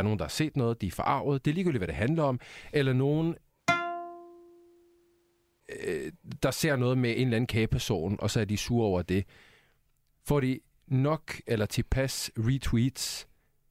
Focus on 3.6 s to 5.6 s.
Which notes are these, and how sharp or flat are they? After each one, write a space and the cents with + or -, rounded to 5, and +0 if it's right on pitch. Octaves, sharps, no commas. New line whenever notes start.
F4 -15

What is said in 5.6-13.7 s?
øh, der ser noget med en eller anden kageperson, og så er de sure over det. Får de nok eller tilpas retweets,